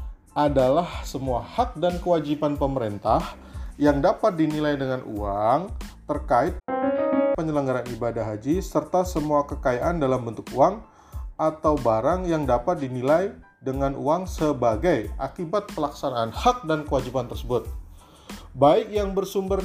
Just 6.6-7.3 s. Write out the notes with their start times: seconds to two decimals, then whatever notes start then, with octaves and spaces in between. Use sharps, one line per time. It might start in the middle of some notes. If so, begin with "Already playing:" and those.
6.68 C4
6.82 C#4
6.98 D#4
7.13 C#4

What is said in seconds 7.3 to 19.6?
penyelenggaraan ibadah haji serta semua kekayaan dalam bentuk uang atau barang yang dapat dinilai dengan uang sebagai akibat pelaksanaan hak dan kewajiban tersebut. Baik yang bersumber